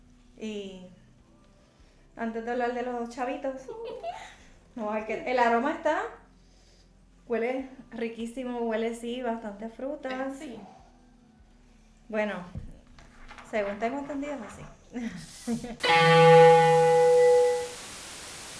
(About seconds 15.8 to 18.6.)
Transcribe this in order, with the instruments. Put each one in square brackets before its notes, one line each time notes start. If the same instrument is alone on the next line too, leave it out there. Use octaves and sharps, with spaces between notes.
[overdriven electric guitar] B4 G#5